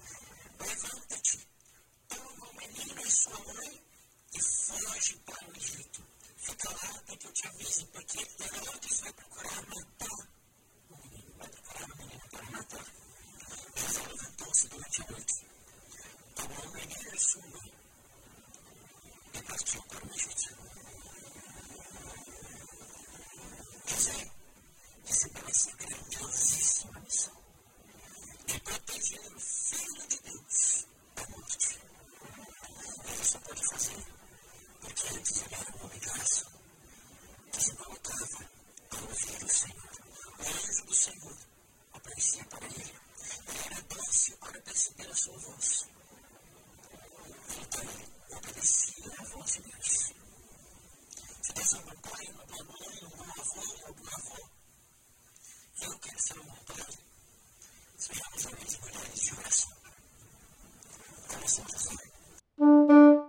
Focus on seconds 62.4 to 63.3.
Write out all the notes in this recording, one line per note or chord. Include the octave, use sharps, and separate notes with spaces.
D4
D4